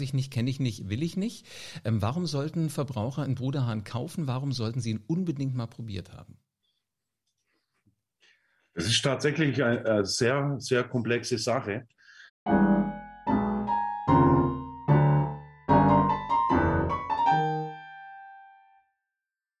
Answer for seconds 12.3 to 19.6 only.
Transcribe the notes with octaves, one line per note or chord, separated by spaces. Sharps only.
G1 G2 E3 G#3 F#5 G#5
B1 B2 G#3 A5 B5
G#5 A#5
F1 D#2 C#3 F3 A#5 C6
D2 D3 F#3 A5 B5
G1 F#2 D3 G3 G#5 A#5
A#5 C6
A5 B5
A#5 C6
F#1 E2 B2 F#3 A5 B5
B5 C#6
A5
A#5
D#3 G5 A5